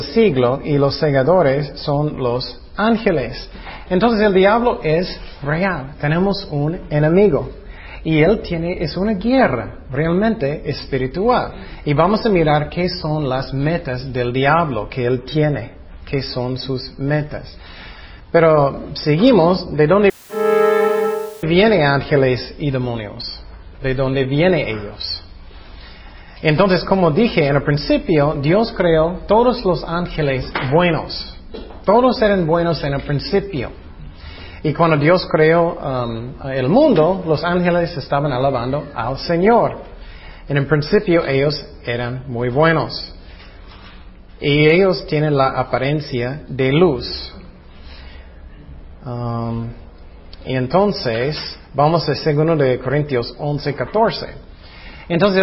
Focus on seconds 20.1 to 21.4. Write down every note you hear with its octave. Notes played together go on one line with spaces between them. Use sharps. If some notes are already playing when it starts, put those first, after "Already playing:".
G#3 A4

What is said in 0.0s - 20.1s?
siglo y los segadores son los ángeles. Entonces el diablo es real. Tenemos un enemigo. Y él tiene, es una guerra realmente espiritual. Y vamos a mirar qué son las metas del diablo que él tiene, qué son sus metas. Pero seguimos, ¿de dónde